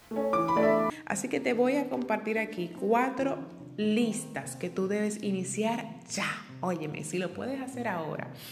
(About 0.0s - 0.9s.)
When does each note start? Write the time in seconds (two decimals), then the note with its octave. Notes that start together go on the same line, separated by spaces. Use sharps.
0.11 A3
0.16 C#4
0.33 E3 D6
0.48 B5
0.56 A3 D4 D5
0.63 E5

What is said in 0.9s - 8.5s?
Así que te voy a compartir aquí cuatro listas que tú debes iniciar ya. Óyeme, si lo puedes hacer ahora,